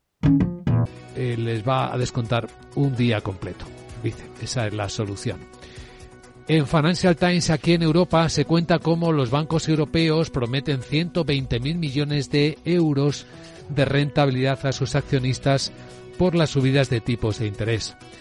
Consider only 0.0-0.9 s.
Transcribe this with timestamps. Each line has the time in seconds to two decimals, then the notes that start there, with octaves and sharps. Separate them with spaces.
0.23 D#3 C#4
0.40 F3
0.67 E2 A#2